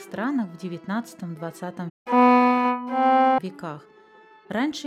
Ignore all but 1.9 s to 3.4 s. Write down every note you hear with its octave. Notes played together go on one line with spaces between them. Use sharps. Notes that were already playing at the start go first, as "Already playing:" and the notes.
B3
C4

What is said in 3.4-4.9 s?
веках. Раньше